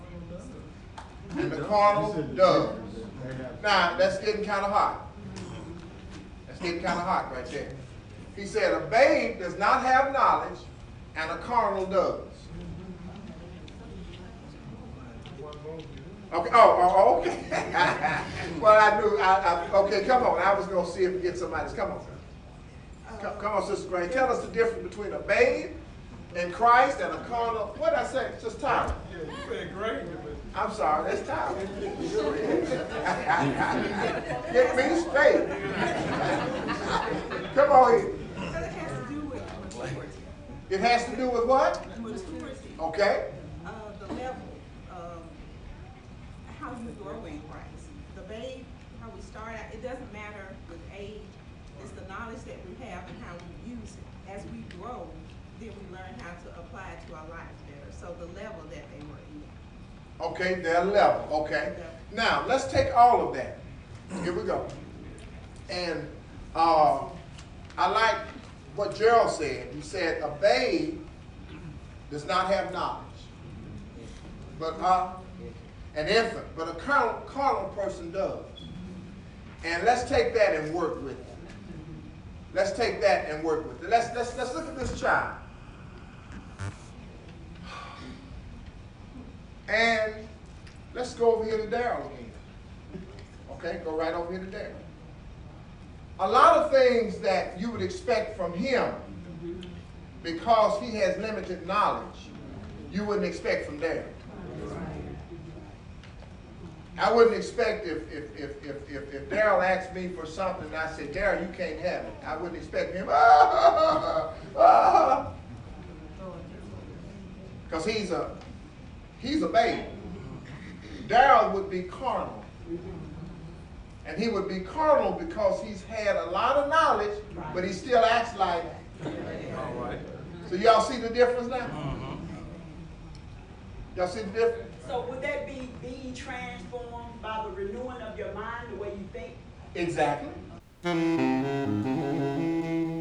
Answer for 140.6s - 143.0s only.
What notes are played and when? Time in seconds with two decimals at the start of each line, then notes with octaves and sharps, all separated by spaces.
140.85 F3
140.93 E3
141.17 C3
141.41 C#3
141.65 G#2
141.83 C3
141.95 E3
142.01 C#3
142.12 E3
142.19 C#3
142.37 E3
142.62 E3
142.85 E3